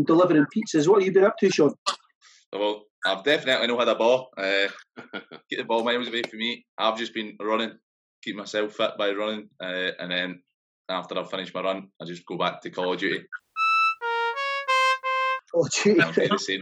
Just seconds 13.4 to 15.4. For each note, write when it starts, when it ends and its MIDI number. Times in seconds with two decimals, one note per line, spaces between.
13.57 13.89 88
14.02 14.30 70
14.36 14.60 73
14.68 14.92 72
15.04 15.35 72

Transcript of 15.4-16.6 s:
Oh. And I'll do the same